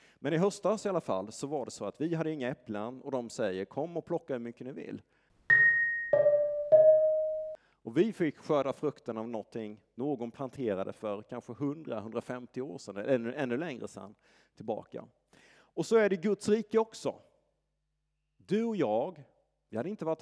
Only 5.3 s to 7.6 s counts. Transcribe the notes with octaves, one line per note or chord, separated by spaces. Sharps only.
A#6
D5
D#5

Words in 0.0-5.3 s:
Men i höstas i alla fall så var det så att vi hade inga äpplen och de säger kom och plocka hur mycket ni vill.